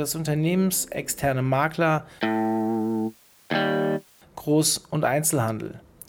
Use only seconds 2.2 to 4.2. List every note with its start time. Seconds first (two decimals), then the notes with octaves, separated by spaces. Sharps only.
2.23 A2
3.51 D#2 G3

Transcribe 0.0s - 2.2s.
des Unternehmens, externe Makler,